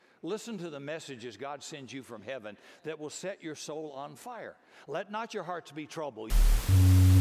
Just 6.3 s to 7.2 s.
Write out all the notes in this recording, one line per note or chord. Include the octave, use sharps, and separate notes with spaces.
D1
F#2